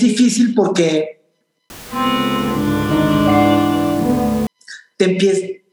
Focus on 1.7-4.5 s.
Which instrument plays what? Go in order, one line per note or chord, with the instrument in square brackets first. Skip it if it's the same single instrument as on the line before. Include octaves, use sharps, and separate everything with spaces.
[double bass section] C#2 D3 [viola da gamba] B3 C4
[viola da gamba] G#2 D4
[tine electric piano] G#1 D#4 D#5
[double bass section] E3 [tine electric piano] D5 F#5 C7
[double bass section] G#1 D2 B3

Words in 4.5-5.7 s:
te empieza,